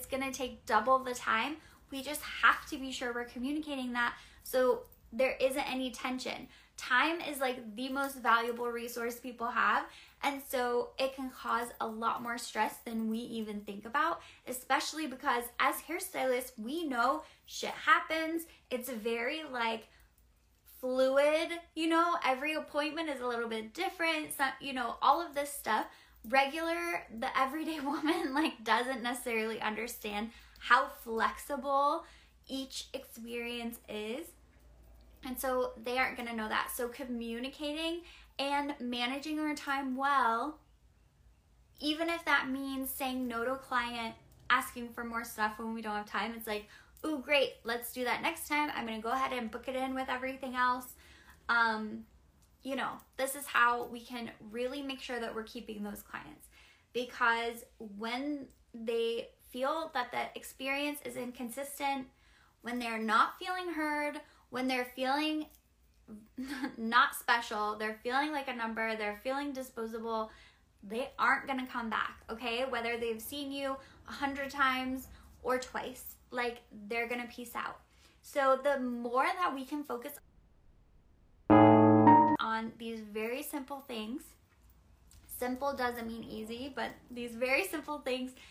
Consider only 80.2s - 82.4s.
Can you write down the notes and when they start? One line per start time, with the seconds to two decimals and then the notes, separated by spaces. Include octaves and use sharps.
81.50 A2 D#4 G#4
82.06 D4 A#5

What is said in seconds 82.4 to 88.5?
on these very simple things, simple doesn't mean easy, but these very simple things,